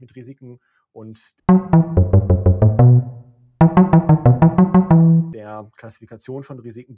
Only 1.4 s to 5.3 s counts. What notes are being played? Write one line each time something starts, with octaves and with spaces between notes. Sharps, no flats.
F#3
E3
F#2
G2
F#2
F#2
A2
B2
E3
F#3
E3
D#3
B2
E3
F#3
F#3
E3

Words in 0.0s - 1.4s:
mit Risiken und